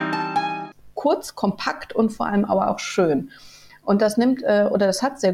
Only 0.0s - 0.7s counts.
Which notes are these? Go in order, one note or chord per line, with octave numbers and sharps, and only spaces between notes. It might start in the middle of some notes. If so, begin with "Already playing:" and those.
Already playing: E3 G3 C4 D#4
A5
G#5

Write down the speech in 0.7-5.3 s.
kurz, kompakt und vor allem aber auch schön. Und das nimmt äh, oder das hat sehr